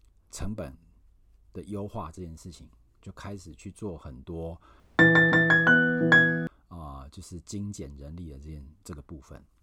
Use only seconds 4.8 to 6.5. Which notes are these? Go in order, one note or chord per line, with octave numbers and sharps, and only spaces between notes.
E3 A6
A6
E3 A6
G#6
B3 F#6
E3
G#6